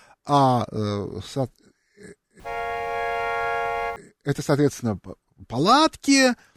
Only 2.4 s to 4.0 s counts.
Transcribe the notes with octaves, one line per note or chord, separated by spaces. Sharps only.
A#4 C#5 F5 G#5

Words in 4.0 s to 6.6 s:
это, соответственно, палатки,